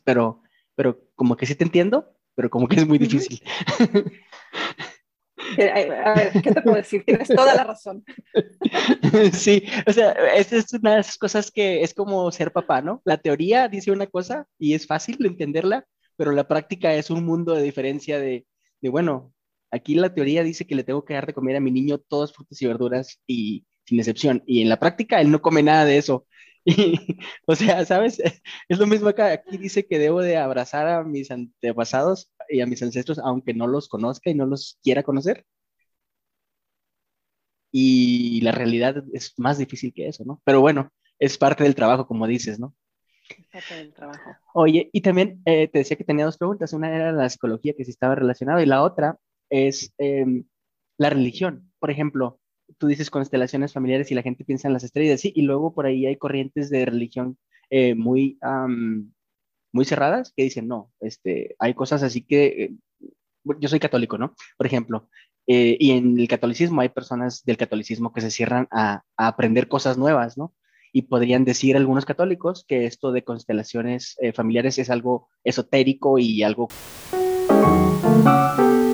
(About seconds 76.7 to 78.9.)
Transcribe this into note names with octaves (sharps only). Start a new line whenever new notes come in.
F#4
G#3 C#4 E4 G4 A4 D#5
E2 D#3 F#3 F#4 G#4 C#6
D3 F3 A3 A#3 F4
C#3 C#4 F#5 D6 E6
B3 G4 A4